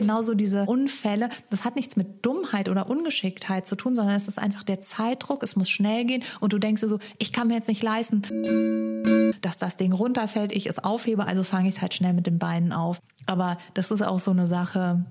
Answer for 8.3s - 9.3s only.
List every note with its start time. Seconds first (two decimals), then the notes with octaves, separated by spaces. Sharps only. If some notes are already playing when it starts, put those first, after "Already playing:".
Already playing: A3 E4 C#5
8.44 A3 E4 C#5
9.05 A3 E4 C#5